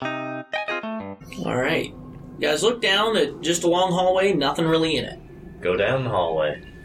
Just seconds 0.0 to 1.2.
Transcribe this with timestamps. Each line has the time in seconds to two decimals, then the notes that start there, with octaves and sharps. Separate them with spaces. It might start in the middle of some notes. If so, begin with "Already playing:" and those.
0.02 C3 D#4
0.53 D#5 G5 G#5
0.68 C4 F4 G4 G#4 D#5
0.83 A3
1.00 G2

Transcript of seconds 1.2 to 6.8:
All right, you guys look down at just a long hallway, nothing really in it. Go down the hallway.